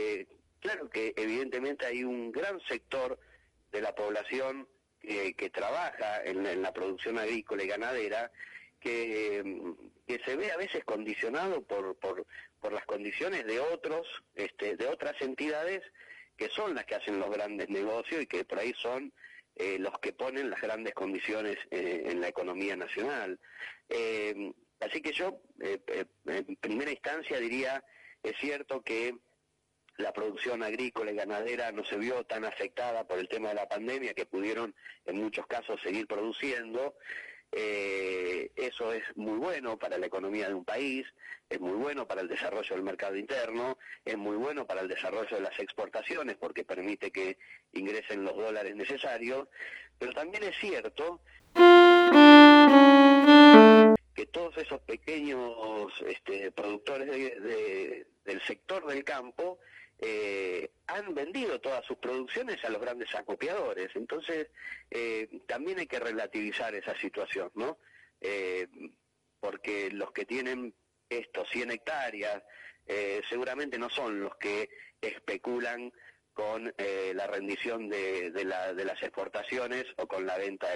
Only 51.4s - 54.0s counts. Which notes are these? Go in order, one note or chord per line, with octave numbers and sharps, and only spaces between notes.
F4
D4
C#4
D4
A3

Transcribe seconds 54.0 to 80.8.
que todos esos pequeños este, productores de- de- del sector del campo eh, han vendido todas sus producciones a los grandes acopiadores. Entonces, eh, también hay que relativizar esa situación, ¿no? Eh, porque los que tienen estos 100 hectáreas eh, seguramente no son los que especulan con eh, la rendición de, de la- de las exportaciones o con la venta de